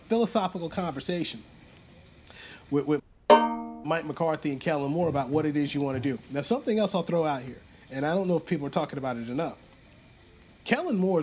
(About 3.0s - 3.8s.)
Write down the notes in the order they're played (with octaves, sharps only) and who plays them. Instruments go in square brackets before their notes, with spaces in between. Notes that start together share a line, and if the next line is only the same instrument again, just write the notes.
[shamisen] A#3 D#4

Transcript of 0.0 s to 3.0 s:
philosophical conversation with, with